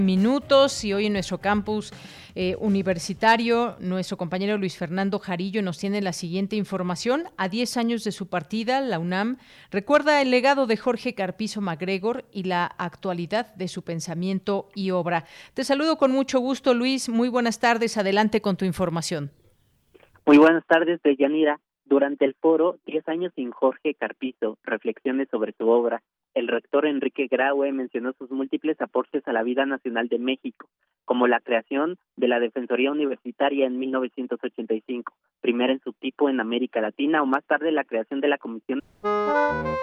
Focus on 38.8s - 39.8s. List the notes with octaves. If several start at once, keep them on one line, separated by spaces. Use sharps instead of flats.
G#3 G#4
D4
B4
D#2
C5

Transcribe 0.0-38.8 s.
minutos y hoy en nuestro campus eh, universitario, nuestro compañero Luis Fernando Jarillo nos tiene la siguiente información. A 10 años de su partida, la UNAM recuerda el legado de Jorge Carpizo MacGregor y la actualidad de su pensamiento y obra. Te saludo con mucho gusto, Luis. Muy buenas tardes. Adelante con tu información. Muy buenas tardes, Deyanira. Durante el foro 10 años sin Jorge Carpizo, reflexiones sobre su obra, el rector Enrique Graue mencionó sus múltiples aportes a la vida nacional de México, como la creación de la Defensoría Universitaria en 1985, primera en su tipo en América Latina, o más tarde la creación de la Comisión